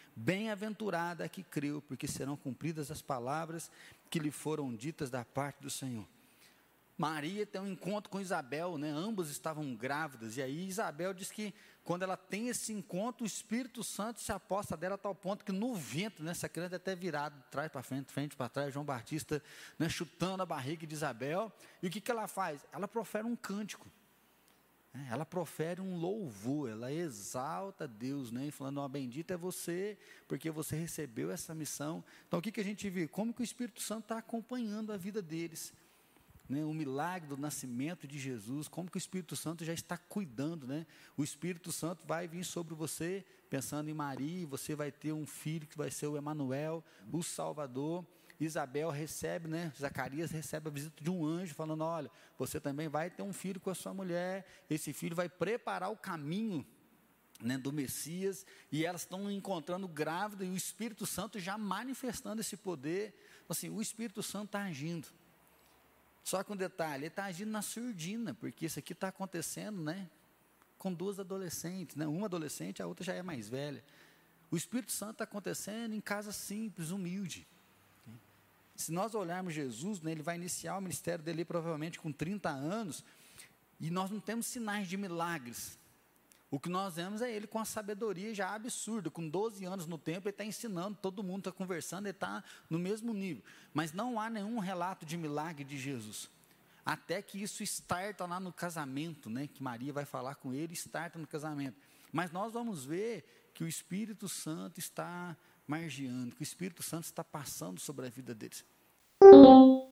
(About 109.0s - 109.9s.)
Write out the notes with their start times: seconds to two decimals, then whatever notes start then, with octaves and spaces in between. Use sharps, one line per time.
109.22 G4
109.32 C#4
109.43 C4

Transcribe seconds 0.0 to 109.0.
Bem-aventurada a que creu, porque serão cumpridas as palavras que lhe foram ditas da parte do Senhor. Maria tem um encontro com Isabel, né? Ambas estavam grávidas. E aí Isabel diz que quando ela tem esse encontro, o Espírito Santo se aposta dela a tal ponto que no vento, né, essa criança é até virada trás para frente, frente para trás, João Batista, né, chutando a barriga de Isabel. E o que, que ela faz? Ela profere um cântico. Né? Ela profere um louvor, ela exalta Deus, né? falando, ó, bendita é você, porque você recebeu essa missão. Então, o que, que a gente vê? Como que o Espírito Santo está acompanhando a vida deles né, o milagre do nascimento de Jesus, como que o Espírito Santo já está cuidando, né? O Espírito Santo vai vir sobre você, pensando em Maria, você vai ter um filho que vai ser o Emanuel, o Salvador. Isabel recebe, né? Zacarias recebe a visita de um anjo falando: "Olha, você também vai ter um filho com a sua mulher. Esse filho vai preparar o caminho né, do Messias, e elas estão encontrando grávida, e o Espírito Santo já manifestando esse poder. Assim, o Espírito Santo está agindo. Só que um detalhe, ele está agindo na surdina, porque isso aqui está acontecendo, né? Com duas adolescentes, né? Uma adolescente, a outra já é mais velha. O Espírito Santo está acontecendo em casa simples, humilde. Se nós olharmos Jesus, né, ele vai iniciar o ministério dele provavelmente com 30 anos, e nós não temos sinais de milagres. O que nós vemos é ele com a sabedoria já absurda, com 12 anos no templo, ele está ensinando, todo mundo está conversando, ele está no mesmo nível. Mas não há nenhum relato de milagre de Jesus. Até que isso starta lá no casamento, né? Que Maria vai falar com ele, starta no casamento. Mas nós vamos ver que o Espírito Santo está margeando, que o Espírito Santo está passando sobre a vida deles.